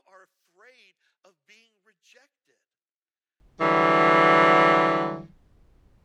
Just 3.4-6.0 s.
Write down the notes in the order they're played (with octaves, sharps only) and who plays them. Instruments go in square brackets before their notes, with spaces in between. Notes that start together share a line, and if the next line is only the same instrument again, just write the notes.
[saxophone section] D3 E3 F#3 G3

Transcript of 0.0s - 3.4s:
are afraid of being rejected.